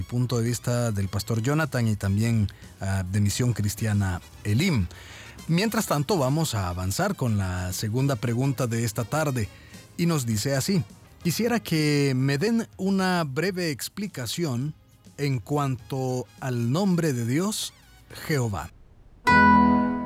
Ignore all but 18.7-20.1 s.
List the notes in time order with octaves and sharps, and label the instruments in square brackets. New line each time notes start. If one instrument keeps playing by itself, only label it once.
[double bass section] E2 G#3 B3 [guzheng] B4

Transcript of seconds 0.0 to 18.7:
punto de vista del pastor Jonathan y también ah, de Misión Cristiana Elim. Mientras tanto, vamos a avanzar con la segunda pregunta de esta tarde y nos dice así, quisiera que me den una breve explicación en cuanto al nombre de Dios Jehová?